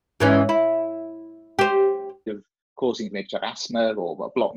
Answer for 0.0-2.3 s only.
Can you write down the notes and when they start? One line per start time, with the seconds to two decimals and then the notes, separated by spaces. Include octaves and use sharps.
0.20 G#2 E3 C#4
0.49 E4
1.59 G4 C5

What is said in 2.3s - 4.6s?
of causing maybe to have asthma or a blocked